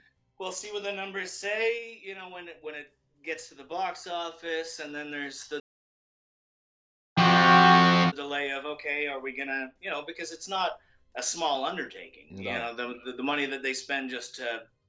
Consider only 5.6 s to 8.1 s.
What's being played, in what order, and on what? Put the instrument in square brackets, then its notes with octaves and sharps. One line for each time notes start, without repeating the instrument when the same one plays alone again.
[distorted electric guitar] F2 F3 [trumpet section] F#4 G4 G5